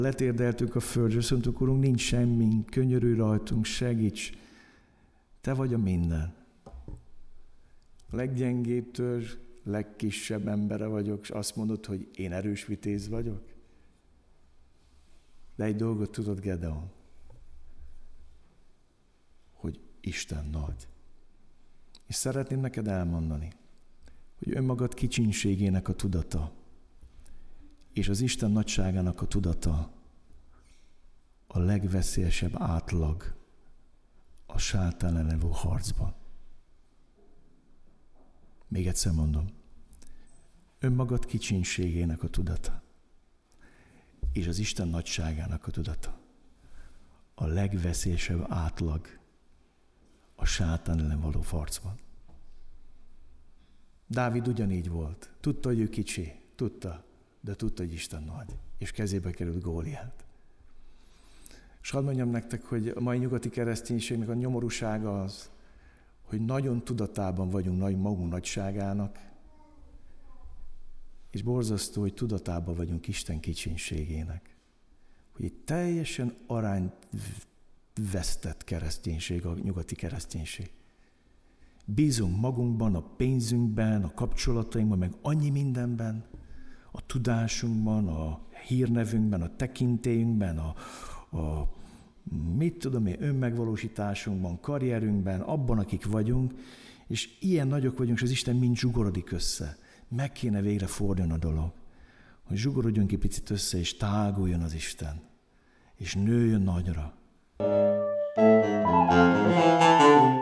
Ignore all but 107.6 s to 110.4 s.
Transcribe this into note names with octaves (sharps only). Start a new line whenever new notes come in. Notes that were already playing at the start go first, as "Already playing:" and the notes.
Already playing: G#2 D5
A2 E5
G#2
F2 B5
A5
G#5
F2 F5
G#2
F3
E3
E3 A5
D3
C3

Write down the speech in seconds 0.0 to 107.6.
Letérdeltünk a földre, azt mondtuk, Urunk, nincs semmi, könyörű rajtunk, segíts. Te vagy a minden. A leggyengébb törzs, legkisebb embere vagyok, és azt mondod, hogy én erős vitéz vagyok? De egy dolgot tudod, Gedeon, hogy Isten nagy. És szeretném neked elmondani, hogy önmagad kicsinségének a tudata, és az Isten nagyságának a tudata a legveszélyesebb átlag a sátán ellenvó harcban. Még egyszer mondom, önmagad kicsinségének a tudata és az Isten nagyságának a tudata a legveszélyesebb átlag a sátán ellen való harcban. Dávid ugyanígy volt. Tudta, hogy ő kicsi. Tudta de tudta, hogy Isten nagy, és kezébe került Góliát. És hadd mondjam nektek, hogy a mai nyugati kereszténységnek a nyomorúsága az, hogy nagyon tudatában vagyunk nagy magunk nagyságának, és borzasztó, hogy tudatában vagyunk Isten kicsinségének. Hogy egy teljesen arányt vesztett kereszténység, a nyugati kereszténység. Bízunk magunkban, a pénzünkben, a kapcsolatainkban, meg annyi mindenben, a tudásunkban, a hírnevünkben, a tekintélyünkben, a, a mit tudom én, önmegvalósításunkban, karrierünkben, abban, akik vagyunk, és ilyen nagyok vagyunk, és az Isten mind zsugorodik össze. Meg kéne végre fordulni a dolog, hogy zsugorodjunk egy picit össze, és táguljon az Isten, és nőjön nagyra.